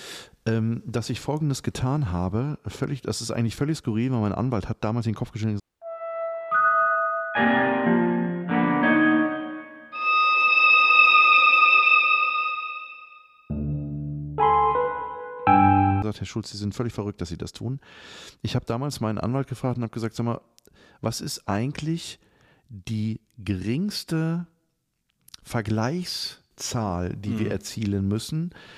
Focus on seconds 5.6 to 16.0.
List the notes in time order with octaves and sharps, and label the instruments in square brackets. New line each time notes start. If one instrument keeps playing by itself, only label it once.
[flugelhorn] E5
[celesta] D#6 F#6
[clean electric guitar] A#3 C4 G4 A#4 D5 G#5
F3
D3 A#3 B3
D#4 C#5
[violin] D#6 E7
[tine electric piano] D2
A4 G#5 B5 C6
B4
G2 G5 G#5 E6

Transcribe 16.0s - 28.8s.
gesagt, Herr Schulz, Sie sind völlig verrückt, dass Sie das tun. Ich habe damals meinen Anwalt gefragt und habe gesagt, sag mal, was ist eigentlich die geringste Vergleichszahl, die Mhm. wir erzielen müssen,